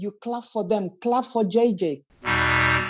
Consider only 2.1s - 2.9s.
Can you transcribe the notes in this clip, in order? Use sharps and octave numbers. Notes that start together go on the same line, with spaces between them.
E2 B2 G3 D#4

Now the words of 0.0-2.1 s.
you clap for them, clap for JJ,